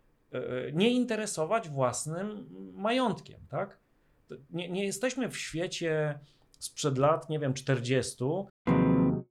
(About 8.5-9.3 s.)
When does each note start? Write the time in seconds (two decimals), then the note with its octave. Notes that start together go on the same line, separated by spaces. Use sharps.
8.67 D#2 C3 F3 F#3 G#3 C4 B4